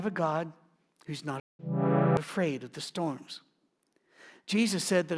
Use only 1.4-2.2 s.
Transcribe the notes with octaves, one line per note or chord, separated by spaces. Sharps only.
C#3 E3 G3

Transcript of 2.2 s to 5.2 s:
afraid of the storms. Jesus said that